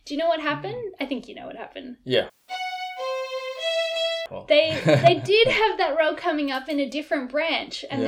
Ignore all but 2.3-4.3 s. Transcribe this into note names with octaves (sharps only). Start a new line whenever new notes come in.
F#5
C5
E5
E5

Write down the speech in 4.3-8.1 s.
Well. they they did have that role coming up in a different branch and Yeah.